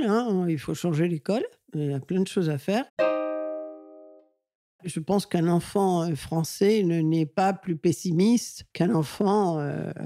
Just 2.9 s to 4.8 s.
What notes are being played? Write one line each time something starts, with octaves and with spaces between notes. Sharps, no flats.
D#4 G4 C5 D#5